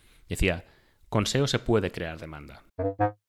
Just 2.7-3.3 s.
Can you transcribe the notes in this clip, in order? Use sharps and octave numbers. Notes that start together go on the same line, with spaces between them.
F#2
G2
G#2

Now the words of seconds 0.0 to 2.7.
decía, con SEO se puede crear demanda.